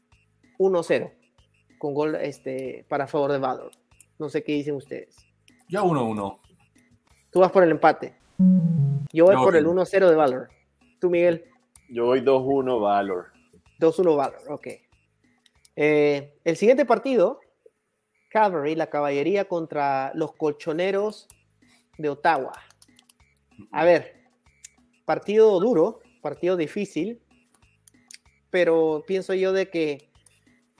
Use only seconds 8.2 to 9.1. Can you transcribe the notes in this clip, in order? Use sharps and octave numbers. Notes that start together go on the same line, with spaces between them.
F#3
E3
C#3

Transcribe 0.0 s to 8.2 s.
1-0 con gol este, para favor de Valor. No sé qué dicen ustedes. Yo 1-1. Tú vas por el empate.